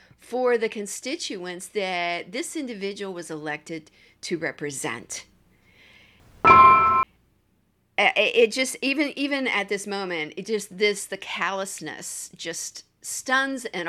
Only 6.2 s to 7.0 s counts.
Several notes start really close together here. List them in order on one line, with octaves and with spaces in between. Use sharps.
E6 D7 C6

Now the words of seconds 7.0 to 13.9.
It just even even at this moment it just this the callousness just stuns and